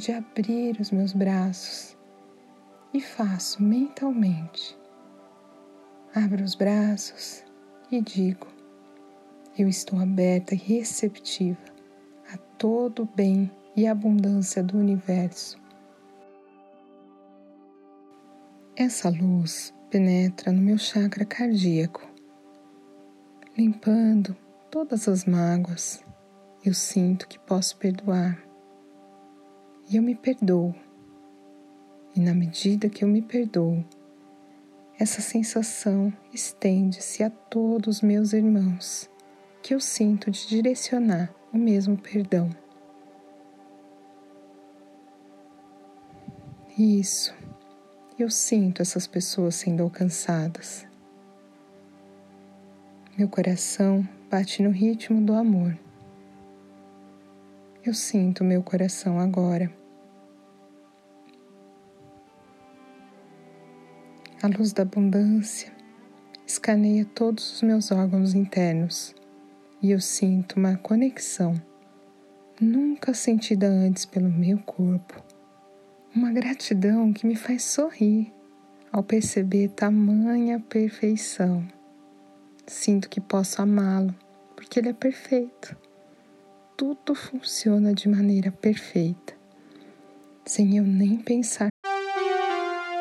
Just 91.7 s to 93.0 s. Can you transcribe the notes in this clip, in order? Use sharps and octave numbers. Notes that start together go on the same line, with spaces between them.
G4 G5
F#4 F#5
F4 F5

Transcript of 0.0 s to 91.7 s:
de abrir os meus braços e faço mentalmente. Abro os braços e digo: Eu estou aberta e receptiva a todo o bem e abundância do universo. Essa luz penetra no meu chakra cardíaco, limpando todas as mágoas. Eu sinto que posso perdoar e eu me perdoo. E na medida que eu me perdoo, essa sensação estende-se a todos os meus irmãos que eu sinto de direcionar o mesmo perdão. Isso, eu sinto essas pessoas sendo alcançadas. Meu coração bate no ritmo do amor. Eu sinto meu coração agora A luz da abundância escaneia todos os meus órgãos internos e eu sinto uma conexão nunca sentida antes pelo meu corpo. Uma gratidão que me faz sorrir ao perceber tamanha perfeição. Sinto que posso amá-lo porque ele é perfeito. Tudo funciona de maneira perfeita, sem eu nem pensar